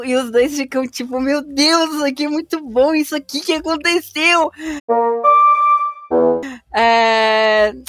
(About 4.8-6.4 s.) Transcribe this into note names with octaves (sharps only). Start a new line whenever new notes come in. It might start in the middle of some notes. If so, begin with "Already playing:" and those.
A#3
D6
E2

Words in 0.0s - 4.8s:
e os dois ficam tipo, meu Deus, isso aqui é muito bom, isso aqui que aconteceu.